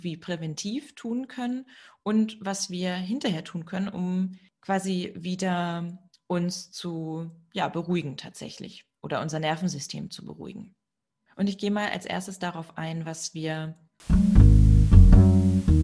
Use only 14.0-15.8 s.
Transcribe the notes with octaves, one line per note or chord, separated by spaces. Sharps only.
F#3 G#3
G#1 D#2
F1 F#2
F#2 G3
D#2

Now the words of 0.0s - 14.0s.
wie präventiv tun können und was wir hinterher tun können, um quasi wieder uns zu ja, beruhigen tatsächlich oder unser Nervensystem zu beruhigen. Und ich gehe mal als erstes darauf ein, was wir